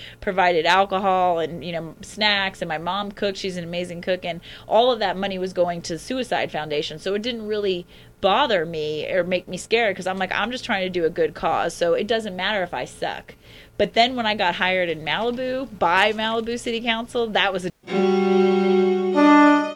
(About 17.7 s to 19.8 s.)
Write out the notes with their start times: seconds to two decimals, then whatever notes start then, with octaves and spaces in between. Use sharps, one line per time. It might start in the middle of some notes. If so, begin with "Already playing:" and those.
17.85 F#3 G3 F#4
19.16 D4 D#5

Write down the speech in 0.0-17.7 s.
provided alcohol and you know snacks. And my mom cooked. She's an amazing cook, and all of that money was going to suicide foundation. So it didn't really bother me or make me scared because I'm like, I'm just trying to do a good cause. So it doesn't matter if I suck. But then when I got hired in Malibu by Malibu City Council, that was a